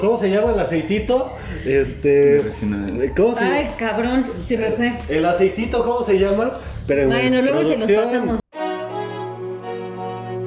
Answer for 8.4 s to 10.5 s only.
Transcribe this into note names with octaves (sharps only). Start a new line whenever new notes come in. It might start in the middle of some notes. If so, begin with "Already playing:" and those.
A#1 A#2 F#3 D#4 F#4
E4 G#4
F#4 A#4
F#4 A#4